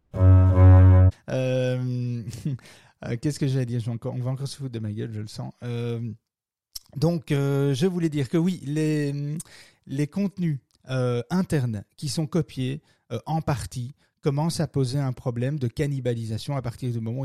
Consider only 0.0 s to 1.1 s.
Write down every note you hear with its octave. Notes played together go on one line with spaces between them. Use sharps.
F#2
F#2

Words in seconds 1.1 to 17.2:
Euh, euh, Qu'est-ce que j'allais dire? Encore, On va encore se foutre de ma gueule, je le sens. Donc, euh, je voulais dire que oui, les les contenus euh, internes qui sont copiés euh, en partie commencent à poser un problème de cannibalisation à partir du moment où